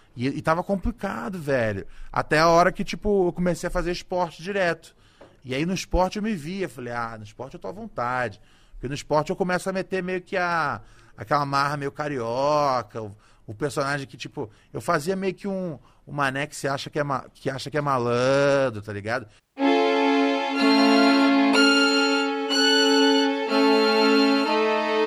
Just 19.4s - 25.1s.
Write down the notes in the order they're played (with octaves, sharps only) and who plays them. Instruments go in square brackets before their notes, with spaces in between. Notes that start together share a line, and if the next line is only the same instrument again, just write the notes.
[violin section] C#4 F4 A4
A3 C#4 F4 F6
C#4 A4 F6
C#4 A4 F#6
A3 C#4 A4 F6
A3 D#4 A4